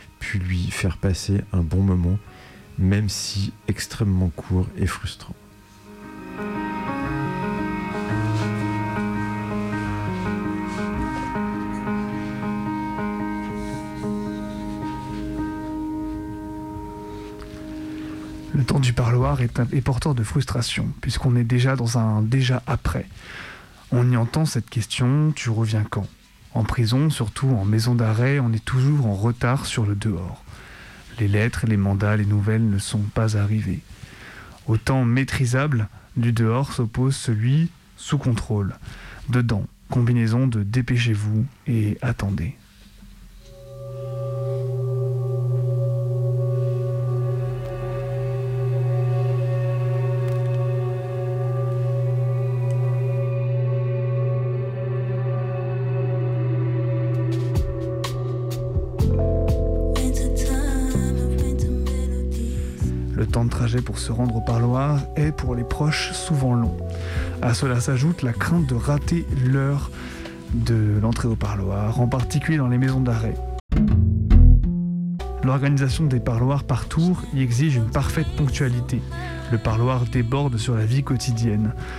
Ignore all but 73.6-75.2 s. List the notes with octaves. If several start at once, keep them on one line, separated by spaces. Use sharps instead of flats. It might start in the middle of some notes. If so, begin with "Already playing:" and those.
D3 G#3
A1 F2
E1 B3
F3